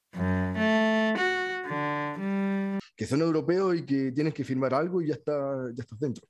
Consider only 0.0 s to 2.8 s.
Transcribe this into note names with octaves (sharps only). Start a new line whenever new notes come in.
F#2
A3
F#4
D3
G3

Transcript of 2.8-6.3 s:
que son europeos y que tienen que firmar algo y ya, está, ya estás dentro.